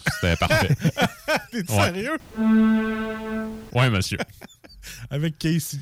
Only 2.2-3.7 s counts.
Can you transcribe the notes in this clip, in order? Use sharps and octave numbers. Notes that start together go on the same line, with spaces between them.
A3